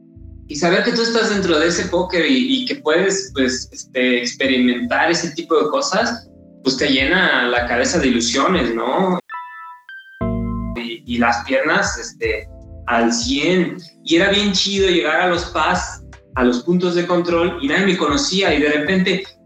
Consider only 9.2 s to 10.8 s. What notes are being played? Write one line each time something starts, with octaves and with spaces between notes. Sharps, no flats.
B5 E6 A6
G6
A1 F#3 A#3 E5 C6